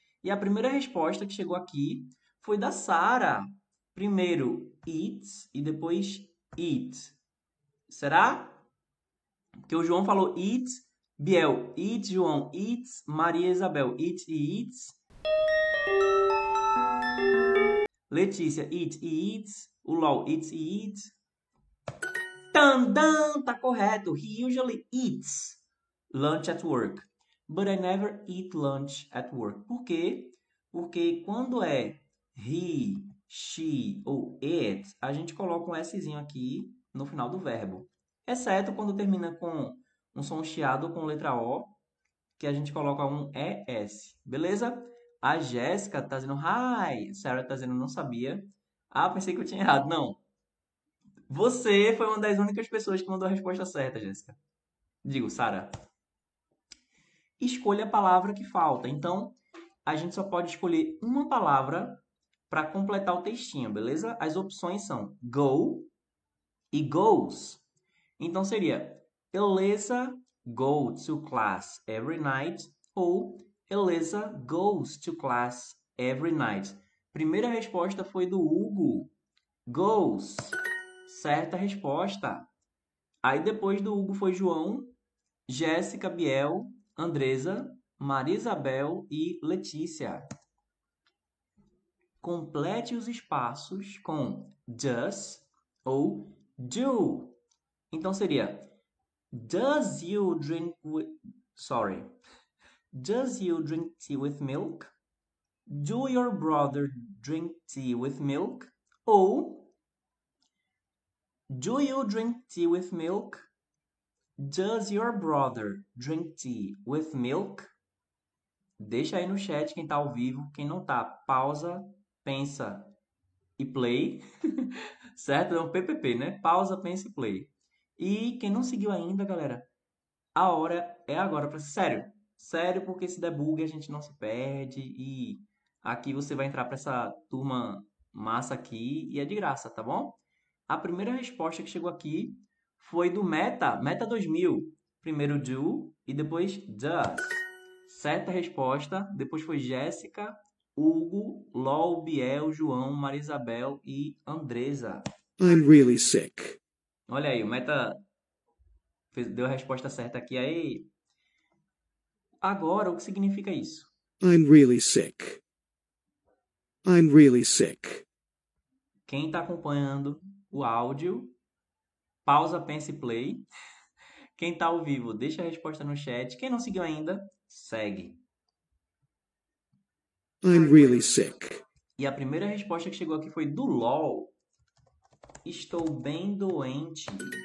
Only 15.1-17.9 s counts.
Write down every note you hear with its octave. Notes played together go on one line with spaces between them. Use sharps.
D#5
A#6
D5
G4
E6
A5
E6
B3
A6
G4
A#3
G#4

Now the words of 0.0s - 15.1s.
E a primeira resposta que chegou aqui foi da Sara. primeiro eats e depois eat. Será? Porque o João falou eat, Biel, eat, João, eats, Maria Isabel, eat e eats,